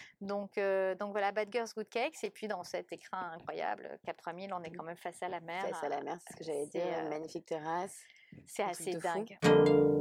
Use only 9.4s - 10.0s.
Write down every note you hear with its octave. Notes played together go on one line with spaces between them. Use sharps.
F2 D3 G3 A#3 D#5
F5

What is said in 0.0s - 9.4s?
Donc, euh, donc voilà, Bad Girls Good Cakes. Et puis dans cet écrin incroyable, Cap 3000, on est quand même face à la mer. Face à la mer, c'est ce que j'allais c'est, dire. euh, Une magnifique terrasse. C'est assez dingue.